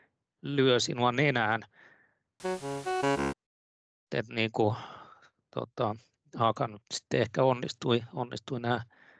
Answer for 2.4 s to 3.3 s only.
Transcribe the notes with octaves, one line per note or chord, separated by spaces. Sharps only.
F#3
C#3
F#4
C#3
C#2